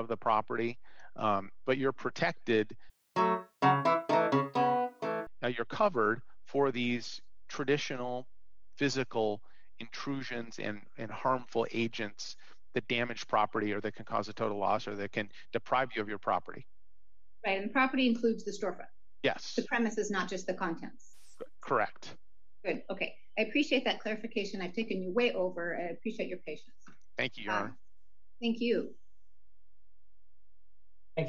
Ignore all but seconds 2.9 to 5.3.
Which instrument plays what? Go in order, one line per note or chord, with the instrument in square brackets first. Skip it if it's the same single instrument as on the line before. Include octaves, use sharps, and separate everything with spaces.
[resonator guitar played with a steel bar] F#3 A3
C#3 F#3 F#4
E3 E4
D#3 A3 D#4
E3
C#3 C#4
C#3 B3
E3 A3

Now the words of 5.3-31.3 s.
Now you're covered for these traditional physical intrusions and and harmful agents that damage property or that can cause a total loss or that can deprive you of your property. Right, and the property includes the storefront. Yes. The premise is not just the contents. Correct. Good. Okay. I appreciate that clarification. I've taken you way over. I appreciate your patience. Thank you, Your Honor. Thank you. Thank